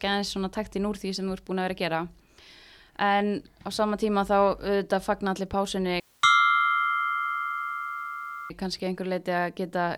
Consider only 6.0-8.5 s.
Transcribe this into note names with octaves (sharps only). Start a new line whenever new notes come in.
D6 E6 F6 C7 G7